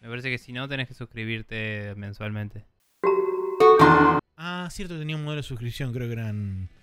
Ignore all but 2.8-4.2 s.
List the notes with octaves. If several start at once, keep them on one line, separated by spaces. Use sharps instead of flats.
F#4 G4 A#5
F#4 A4
E2 D#3 D4 C6